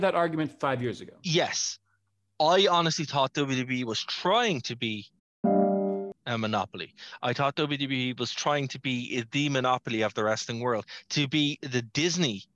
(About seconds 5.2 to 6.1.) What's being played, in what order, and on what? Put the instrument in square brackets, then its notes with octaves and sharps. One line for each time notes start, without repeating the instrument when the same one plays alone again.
[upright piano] G3 D4 D#5 F5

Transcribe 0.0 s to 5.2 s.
that argument five years ago? Yes, I honestly thought WWE was trying to be